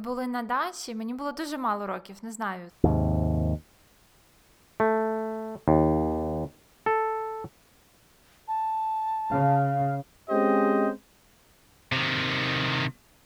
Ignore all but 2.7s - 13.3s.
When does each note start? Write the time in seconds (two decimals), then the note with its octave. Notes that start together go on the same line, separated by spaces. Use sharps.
2.83 D#2 G#2 C3
4.80 A3
5.68 D#2
6.86 A4
8.48 A5
9.31 C#3 F5
10.30 G#3 C4 C#4 G4 C5 D#5
11.92 C3 D#3